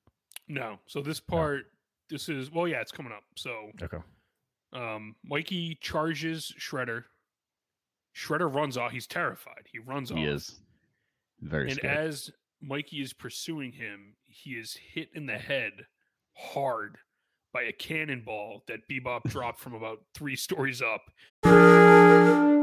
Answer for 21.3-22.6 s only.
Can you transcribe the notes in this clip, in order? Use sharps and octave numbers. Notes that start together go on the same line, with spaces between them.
F3 D4 G#4 A#4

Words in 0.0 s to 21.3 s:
No, so this part, this is well, yeah, it's coming up. So Okay. Um, Mikey charges Shredder. Shredder runs off. He's terrified. He runs off. He is very and scared. as Mikey is pursuing him, he is hit in the head hard by a cannonball that Bebop dropped from about three stories up.